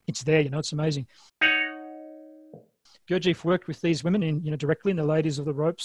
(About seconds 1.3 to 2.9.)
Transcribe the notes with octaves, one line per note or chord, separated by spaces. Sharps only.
D#4 C#5 F#5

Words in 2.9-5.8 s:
Gurdjieff worked with these women in, you know, directly in the ladies of the ropes.